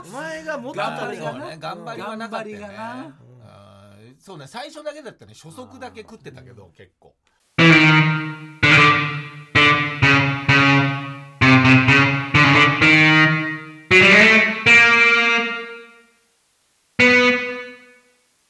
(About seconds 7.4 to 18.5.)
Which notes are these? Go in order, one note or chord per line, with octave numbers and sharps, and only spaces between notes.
E3
D#3
D3
D#3
D3
D3
C#3
C#3
C3
C3
C#3
D3
C#3
D3
D#3
F#3
G3
G#3
A3
A#3
B3